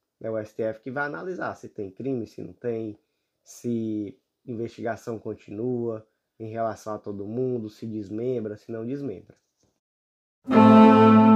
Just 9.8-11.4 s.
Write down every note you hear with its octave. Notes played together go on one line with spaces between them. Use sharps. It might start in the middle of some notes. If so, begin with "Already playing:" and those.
A2 A3 C4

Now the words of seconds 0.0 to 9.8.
É o STF que vai analisar se tem crime, se não tem, se investigação continua em relação a todo mundo, se desmembra, se não desmembra.